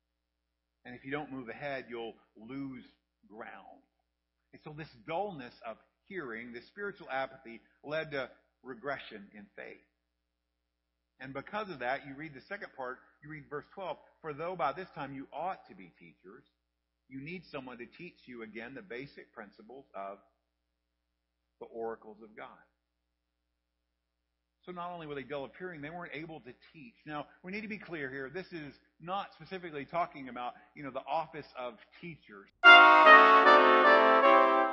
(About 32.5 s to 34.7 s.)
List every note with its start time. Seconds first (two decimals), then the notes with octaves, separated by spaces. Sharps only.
32.64 C4 D#4 F#4 F5
33.04 A3 C#4 F#4 D#5
33.43 A3 C4 D#4 F#4 D5
33.83 A3 C4 E4 G4 D5
34.22 C4 E4 G4 C#5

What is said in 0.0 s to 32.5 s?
And if you don't move ahead, you'll lose ground. And so this dullness of hearing, this spiritual apathy, led to regression in faith. And because of that, you read the second part, you read verse 12, For though by this time you ought to be teachers, you need someone to teach you again the basic principles of the oracles of God. So not only were they dull of hearing, they weren't able to teach. Now, we need to be clear here. This is not specifically talking about, you know, the office of teacher.